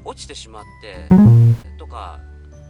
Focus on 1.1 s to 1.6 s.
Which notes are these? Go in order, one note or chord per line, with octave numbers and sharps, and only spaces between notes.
F#3
G#3
A#2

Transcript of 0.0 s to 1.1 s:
ちてしまって